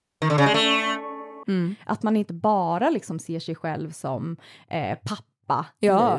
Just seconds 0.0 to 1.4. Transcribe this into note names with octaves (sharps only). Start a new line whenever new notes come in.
D#3
D3
C#3
G#3
A3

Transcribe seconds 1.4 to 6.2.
Mm. Att man inte bara liksom ser sig själv som eh, pappa Ja.